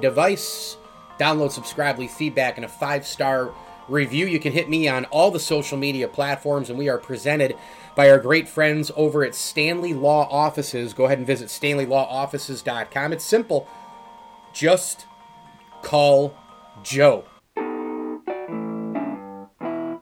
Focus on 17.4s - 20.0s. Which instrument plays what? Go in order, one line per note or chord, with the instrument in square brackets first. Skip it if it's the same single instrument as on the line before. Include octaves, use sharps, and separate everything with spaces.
[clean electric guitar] B3 D#4 G4 A4
F#4 D5
E3 A3
A#2 C#3 G3 C#4 D4 E5
G2
E2 B2 E4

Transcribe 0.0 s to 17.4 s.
device. Download, subscribe, leave feedback, and a five star review. You can hit me on all the social media platforms, and we are presented by our great friends over at Stanley Law Offices. Go ahead and visit StanleyLawOffices.com. It's simple. Just call Joe.